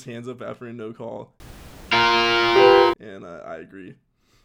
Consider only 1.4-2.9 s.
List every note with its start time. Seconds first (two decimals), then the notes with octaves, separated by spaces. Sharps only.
1.93 F4 A#4
2.56 G4 B4